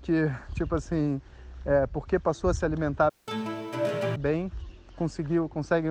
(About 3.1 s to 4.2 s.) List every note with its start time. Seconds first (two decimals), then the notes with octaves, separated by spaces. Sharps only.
3.28 A2 A4
3.46 E4
3.73 C3 D4 E4
3.85 D#3 E3 G#3
4.01 A#2 E3 G4